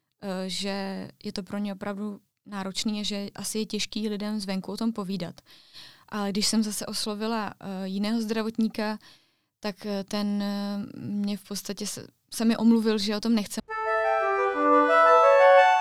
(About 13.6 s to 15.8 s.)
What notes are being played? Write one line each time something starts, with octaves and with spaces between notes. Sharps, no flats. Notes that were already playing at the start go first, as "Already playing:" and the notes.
A4
E5
G5
G4
B4
D4
B4
E5
A5
C#5
F#5
A5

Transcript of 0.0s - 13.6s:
že je to pro ně opravdu náročný je, že asi je těžký lidem zvenku o tom povídat. Ale když jsem zase oslovila uh, jiného zdravotníka, tak uh, ten uh, mě v podstatě se, se mi omluvil, že o tom nechce